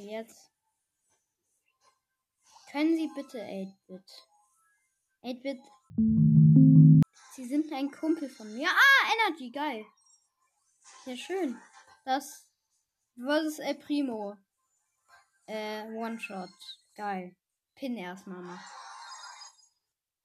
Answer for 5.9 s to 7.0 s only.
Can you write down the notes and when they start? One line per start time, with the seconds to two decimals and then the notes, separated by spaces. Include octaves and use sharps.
5.98 A3
6.17 D#3
6.37 D#3
6.56 C4
6.76 D#3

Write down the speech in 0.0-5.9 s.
jetzt. Können Sie bitte 8-Bit? 8-Bit,